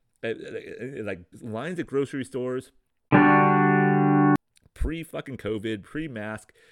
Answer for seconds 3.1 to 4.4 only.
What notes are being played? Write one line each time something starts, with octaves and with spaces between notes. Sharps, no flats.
D3 G3 D4 F#4